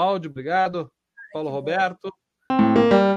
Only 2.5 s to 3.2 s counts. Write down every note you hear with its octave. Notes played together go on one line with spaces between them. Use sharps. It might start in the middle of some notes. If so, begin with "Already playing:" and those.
Already playing: C4
A2
A#3
G3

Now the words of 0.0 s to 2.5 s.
áudio. Obrigado, Paulo Roberto.